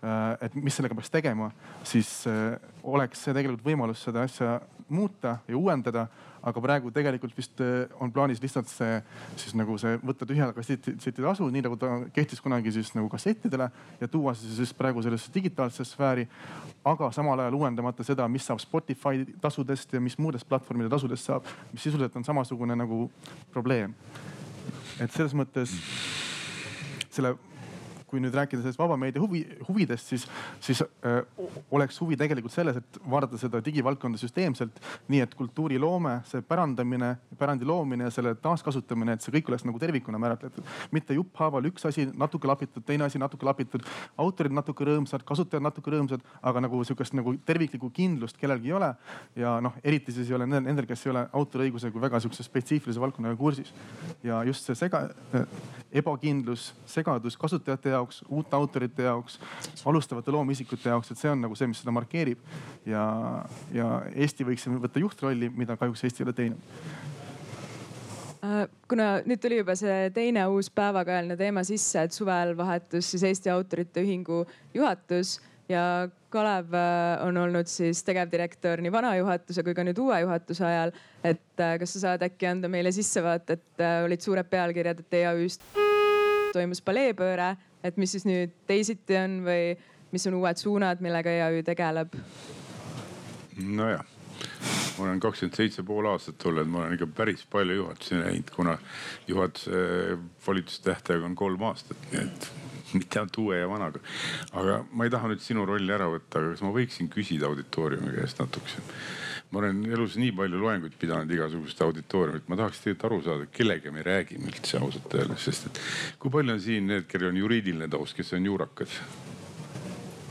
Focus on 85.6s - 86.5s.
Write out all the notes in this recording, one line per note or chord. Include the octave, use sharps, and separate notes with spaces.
G#4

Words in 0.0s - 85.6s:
et mis sellega peaks tegema, siis oleks see tegelikult võimalus seda asja muuta ja uuendada aga praegu tegelikult vist on plaanis lihtsalt see siis nagu see võtta tühja kasseti tasu, nii nagu ta kehtis kunagi siis nagu kassettidele ja tuua see siis praegu sellesse digitaalsesse sfääri. aga samal ajal uuendamata seda, mis saab Spotify tasudest ja mis muudest platvormide tasudest saab, mis sisuliselt on samasugune nagu probleem. et selles mõttes selle kui nüüd rääkida sellest vaba meedia huvi, huvidest, siis, siis äh, oleks huvi tegelikult selles, et vaadata seda digivaldkonda süsteemselt. nii et kultuuriloome, see pärandamine, pärandi loomine ja selle taaskasutamine, et see kõik oleks nagu tervikuna määratletud. mitte jupphaaval üks asi natuke lapitud, teine asi natuke lapitud, autorid natuke rõõmsad, kasutajad natuke rõõmsad, aga nagu sihukest nagu terviklikku kindlust kellelgi ei ole. ja noh, eriti siis ei ole nendel, kes ei ole autoriõigusega väga sihukese spetsiifilise valdkonnaga kursis. ja just see sega, ebakindlus, segadus kasutajate jaoks uute autorite jaoks, alustavate loomisikute jaoks, et see on nagu see, mis seda markeerib. ja, ja Eesti võiks võtta juhtrolli, mida kahjuks Eesti ei ole teinud äh, kuna nüüd tuli juba see teine uus päevakajaline teema sisse, et suvel vahetus siis Eesti Autorite Ühingu juhatus ja Kalev äh, on olnud siis tegevdirektor nii vana juhatuse kui ka nüüd uue juhatuse ajal. et äh, kas sa saad äkki anda meile sissevaate, et olid suured pealkirjad, et EAÜ-s